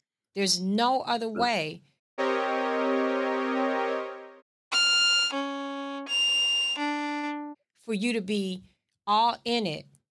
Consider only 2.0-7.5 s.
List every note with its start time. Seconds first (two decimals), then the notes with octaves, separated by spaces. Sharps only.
2.18 C4 G4 A#4 C#5 D#5
4.72 F6
5.34 C#4
6.08 F7
6.78 D4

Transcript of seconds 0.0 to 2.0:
There's no other way